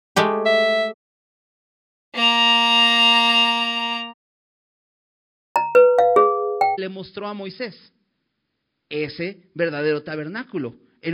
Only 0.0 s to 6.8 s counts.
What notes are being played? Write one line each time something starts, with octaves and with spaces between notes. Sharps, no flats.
G#3 A3 G4
E5
A#3 A#5
A#5
B4
F5
G#4
G5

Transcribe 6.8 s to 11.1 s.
le mostró a Moisés? Ese verdadero tabernáculo, en